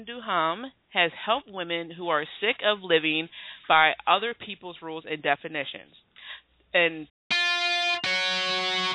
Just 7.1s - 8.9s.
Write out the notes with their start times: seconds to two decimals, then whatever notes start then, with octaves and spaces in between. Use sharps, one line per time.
7.32 F4
8.05 F#4 C#5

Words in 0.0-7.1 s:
Duhaime has helped women who are sick of living by other people's rules and definitions and